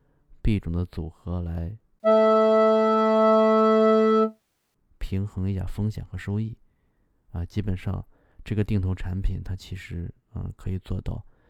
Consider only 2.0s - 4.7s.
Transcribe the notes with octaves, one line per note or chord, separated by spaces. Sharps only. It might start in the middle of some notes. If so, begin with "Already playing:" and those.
A3 E5